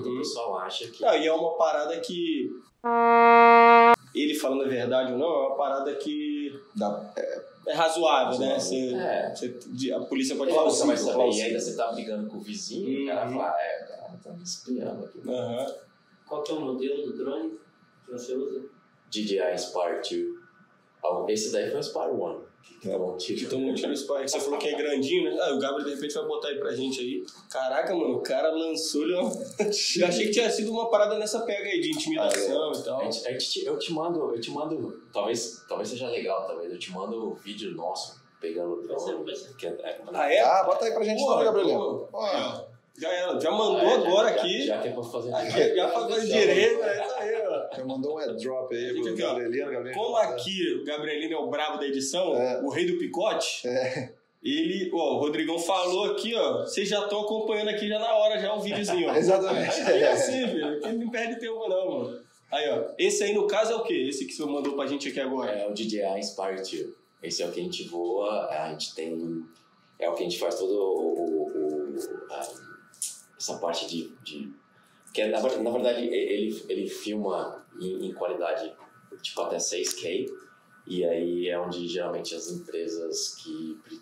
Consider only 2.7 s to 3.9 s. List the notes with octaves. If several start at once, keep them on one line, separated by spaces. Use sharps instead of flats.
A#3